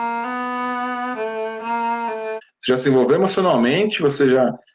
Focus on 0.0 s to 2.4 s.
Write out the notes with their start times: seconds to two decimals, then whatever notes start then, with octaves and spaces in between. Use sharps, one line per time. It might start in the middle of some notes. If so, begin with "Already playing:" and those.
Already playing: A#3
0.24 B3
1.16 A3
1.62 A#3
2.08 A3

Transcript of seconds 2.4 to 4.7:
Você já se envolveu emocionalmente, você já